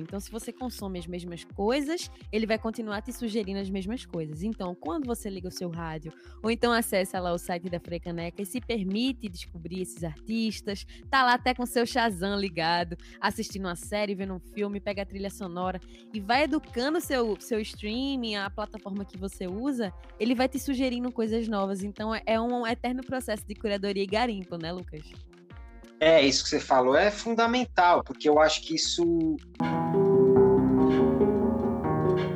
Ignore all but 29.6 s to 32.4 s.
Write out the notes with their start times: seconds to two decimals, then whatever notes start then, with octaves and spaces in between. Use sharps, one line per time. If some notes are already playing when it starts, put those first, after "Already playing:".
Already playing: E3 B3 D#4
29.73 E3
29.94 G3
30.14 C3
30.36 C2
30.57 C3
30.77 D#3
30.99 D#2
31.21 G#3
31.42 D#2
31.63 D#2
31.84 D#3
32.05 F#3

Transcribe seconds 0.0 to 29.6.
Então, se você consome as mesmas coisas, ele vai continuar te sugerindo as mesmas coisas. Então, quando você liga o seu rádio, ou então acessa lá o site da Frecaneca e se permite descobrir esses artistas, tá lá até com seu Shazam ligado, assistindo uma série, vendo um filme, pega a trilha sonora e vai educando seu, seu streaming, a plataforma que você usa, ele vai te sugerindo coisas novas. Então é, é um eterno processo de curadoria e garimpo, né, Lucas? É, isso que você falou é fundamental, porque eu acho que isso